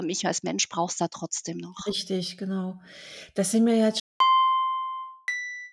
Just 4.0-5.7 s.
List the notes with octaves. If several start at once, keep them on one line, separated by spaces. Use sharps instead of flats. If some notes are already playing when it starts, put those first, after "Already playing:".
C6
B6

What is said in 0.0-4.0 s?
mich als Mensch brauchst da trotzdem noch. Richtig, genau. Das sind wir jetzt